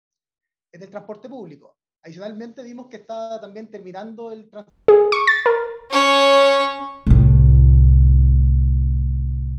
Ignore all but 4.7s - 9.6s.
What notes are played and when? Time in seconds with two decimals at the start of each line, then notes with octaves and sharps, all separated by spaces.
4.88 G#4
5.12 C#6
5.27 A6
5.46 A#4
5.91 C#4 C#5
7.07 C2 A2